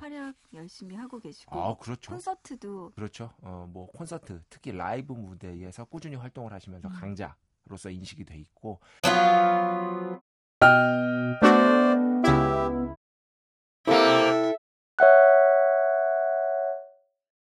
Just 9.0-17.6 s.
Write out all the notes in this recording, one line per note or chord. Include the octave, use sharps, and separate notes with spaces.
F3 F#3 B3 F4
B2 D#5 G5 F6
A3 B3 D4 F#4 C5 D5
C#2 E4 G4 E5
C3 A#3 E4 A4 E5 G5
C#5 E5 F#5 F#6